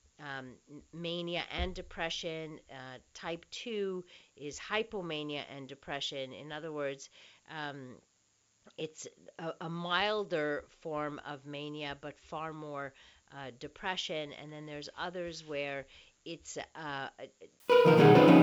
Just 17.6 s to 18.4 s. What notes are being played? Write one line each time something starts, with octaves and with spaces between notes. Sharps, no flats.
A#4 B4
D#3 F3 A#4
B1 D#3 G3 D#4 G#4 F#5
C#4 D#4 F4 B4 C5 D5
F3 G3 B3 C#4 D#4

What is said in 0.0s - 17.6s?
um, mania and depression. Uh, type 2 is hypomania and depression. In other words, um, it's a, a, milder form of mania, but far more uh, depression. And then there's others where it's uh,